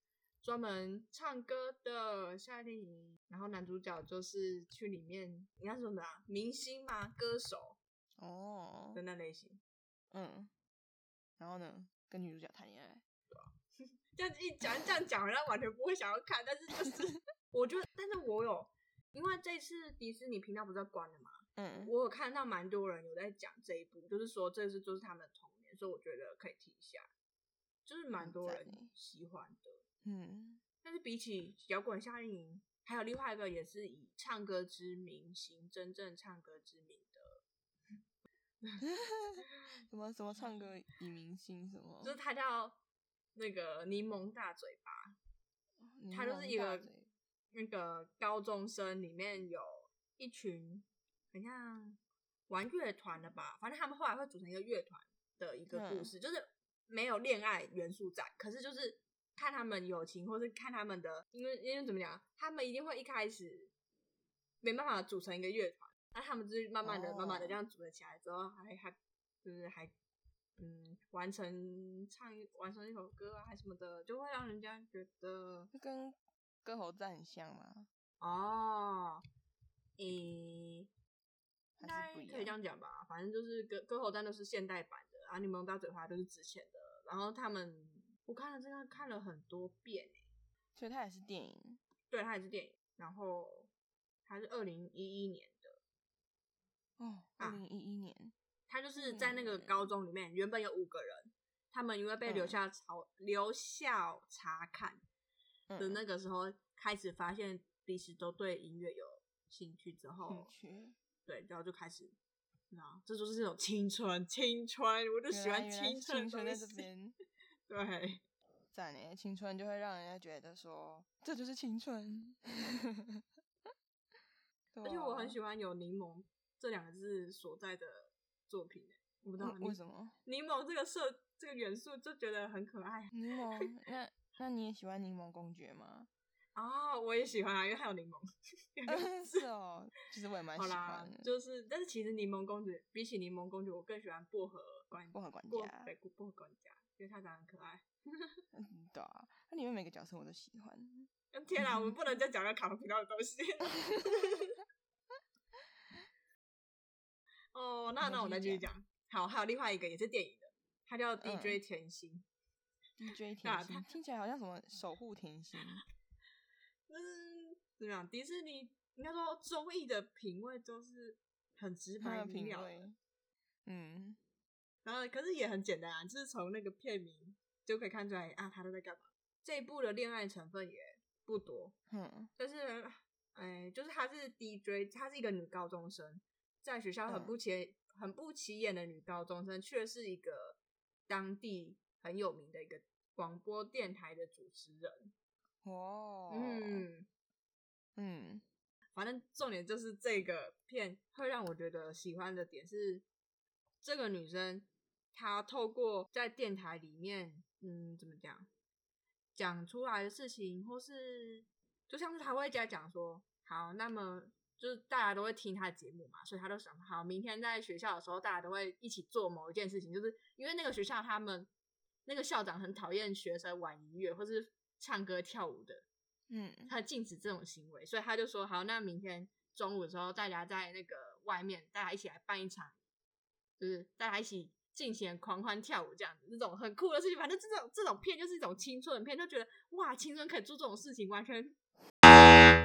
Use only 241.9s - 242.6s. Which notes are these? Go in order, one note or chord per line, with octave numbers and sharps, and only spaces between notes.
E2